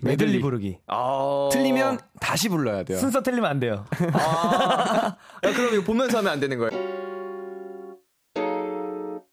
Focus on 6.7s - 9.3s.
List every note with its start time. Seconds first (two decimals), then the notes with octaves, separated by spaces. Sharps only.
6.71 G3 C#4 F4 F#4
8.36 F#3 A#3 D#4 G#4 A4 F5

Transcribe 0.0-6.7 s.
메들리 부르기. 아. 틀리면 다시 불러야 돼요. 순서 틀리면 안 돼요. 아. 야, 그럼 이거 보면서 하면 안 되는 거예요?